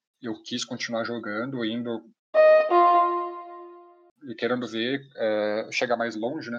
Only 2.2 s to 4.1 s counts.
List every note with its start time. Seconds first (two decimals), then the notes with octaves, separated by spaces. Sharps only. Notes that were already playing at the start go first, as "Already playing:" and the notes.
2.35 D#5
2.71 F4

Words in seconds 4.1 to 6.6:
e querendo ver é, chegar mais longe, né?